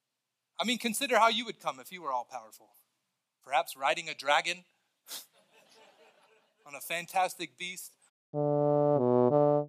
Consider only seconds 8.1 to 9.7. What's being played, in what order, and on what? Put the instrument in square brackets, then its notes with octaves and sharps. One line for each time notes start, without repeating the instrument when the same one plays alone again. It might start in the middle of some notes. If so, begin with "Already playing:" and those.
[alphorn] D3
B2
D3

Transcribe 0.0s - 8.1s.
I mean, consider how you would come if you were all powerful. Perhaps riding a dragon on a fantastic beast,